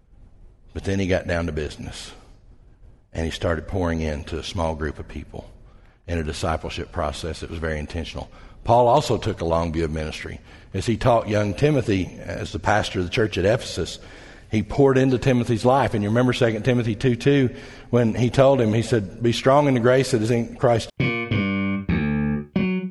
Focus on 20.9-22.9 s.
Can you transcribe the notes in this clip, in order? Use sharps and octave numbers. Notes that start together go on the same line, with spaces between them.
A#2
G2
D2
F#3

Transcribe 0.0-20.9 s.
But then he got down to business and he started pouring into a small group of people in a discipleship process that was very intentional. Paul also took a long view of ministry. As he taught young Timothy as the pastor of the church at Ephesus, he poured into Timothy's life. And you remember 2 Timothy 2 2 when he told him, he said, Be strong in the grace that is in Christ